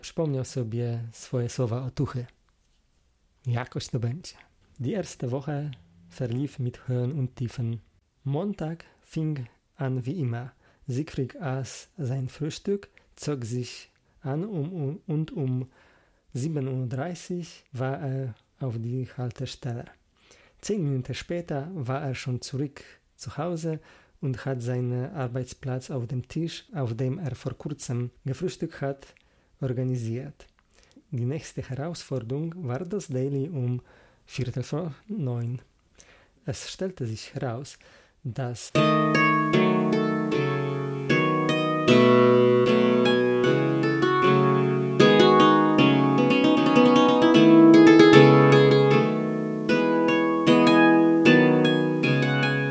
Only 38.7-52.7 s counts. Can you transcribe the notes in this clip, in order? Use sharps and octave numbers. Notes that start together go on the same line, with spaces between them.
D#3 A3 D#5
C#5
D#3 F#3 A3
A4
C#3 F#3 A3 A4
D#3 F#3 B3 C#5
D#5
B2 A3 E5
B2 F#3 A3
G#5
C#3 E3 G#3 F#5
A4
F#4
C#3 F#3 A3
D#3 G#3 B3 G#4
F#4
D#4
C#3 F#3 A3 C#4
B3
C#4
D#4
D#3 F#3 B3 D#4
C#4
B3
C#4
D#4
D#4
E4
D#3 A3 E4
G#4
A4
G#4
C#3 G#3 B3 A4
G#4
G#4
D#3 F#3 A3 A4
E3 G#3 B3 B4
C#5
E3 G#3 B3 D#5
G#5
D#3 F#3 B3 A5
G#5
C#3 G#3 B3 G#5
F#5
G#5